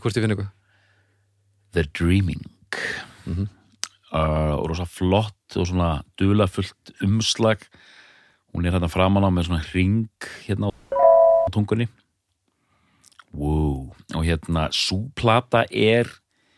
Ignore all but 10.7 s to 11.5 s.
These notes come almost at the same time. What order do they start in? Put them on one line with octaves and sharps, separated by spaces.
C#5 B5 F5 E5